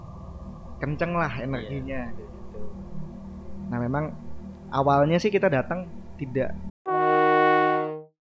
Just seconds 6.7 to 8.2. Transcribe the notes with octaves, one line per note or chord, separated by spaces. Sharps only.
D#3 F#4